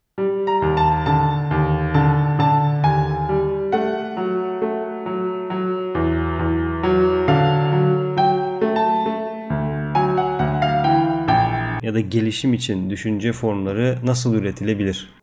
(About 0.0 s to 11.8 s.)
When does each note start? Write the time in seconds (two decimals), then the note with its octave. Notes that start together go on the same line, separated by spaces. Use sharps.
0.18 G3
0.47 A#5
0.62 D#2
0.77 A5
1.06 D3 A5
1.51 D#2
1.94 D3 A5
2.39 D3 A5
2.83 D#2 G#5
3.29 G3
3.72 A3 F#5
4.17 F#3
4.62 A3
5.06 F#3
5.50 F#3
5.95 E2
6.39 E2
6.83 F#3
7.28 D3 F5
7.73 F#3
8.17 F#3 G5
8.61 A3
8.76 A5
9.06 A3
9.50 D2
9.95 F#3 G#5
10.17 F#5
10.39 D2 F#5
10.62 F5
10.84 E3 G5
11.28 A#1 G5